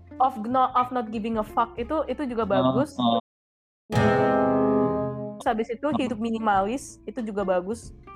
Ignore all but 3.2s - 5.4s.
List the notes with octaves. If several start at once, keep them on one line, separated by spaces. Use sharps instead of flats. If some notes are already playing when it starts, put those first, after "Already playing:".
E2 C3 G#3